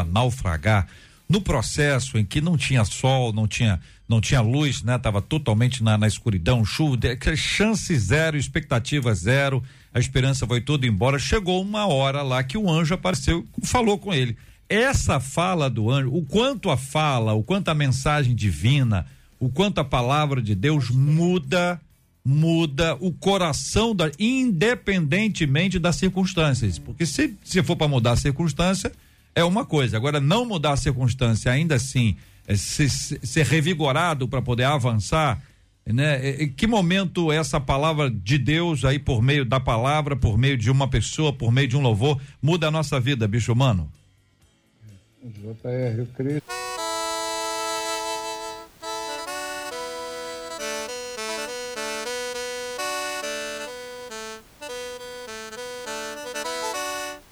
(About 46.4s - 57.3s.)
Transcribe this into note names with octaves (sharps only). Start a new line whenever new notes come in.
F#4 B4
E4 A4
E4 A4
D4
E4
D4 F#4
F#4
B3 E4
E4
A3 D4
B3
A3
E4
D4
B3
A3 D4
B3
B3
D4 F#4
A3 D4
D4
B3
A3
D4
B3
B3
A3
A3
B3
A3 D4
D4
B3
A3 D4
B3 E4
A4
D4 F#4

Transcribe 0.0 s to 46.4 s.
a naufragar, no processo em que não tinha sol, não tinha não tinha luz, né? Tava totalmente na, na escuridão, chuva, chance zero, expectativa zero, a esperança foi toda embora. Chegou uma hora lá que o anjo apareceu, falou com ele essa fala do anjo, o quanto a fala, o quanto a mensagem divina, o quanto a palavra de Deus muda, muda o coração da, independentemente das circunstâncias. Porque se, se for para mudar a circunstância, é uma coisa. Agora, não mudar a circunstância, ainda assim, é, ser, ser revigorado para poder avançar, né? Em que momento essa palavra de Deus aí por meio da palavra, por meio de uma pessoa, por meio de um louvor, muda a nossa vida, bicho humano? JR, eu creio